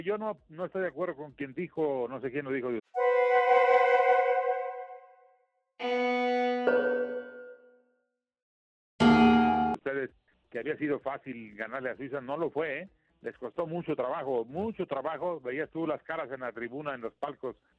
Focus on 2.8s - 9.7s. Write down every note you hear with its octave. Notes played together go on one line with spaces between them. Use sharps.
B4 C5 F#5
B3
B4 C#5
D#2 A#3 G#4 F#5 A5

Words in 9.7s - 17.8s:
ustedes, que había sido fácil ganarle a Suiza. No lo fue, ¿eh? Les costó mucho trabajo, mucho trabajo. Veías tú las caras en la tribuna, en los palcos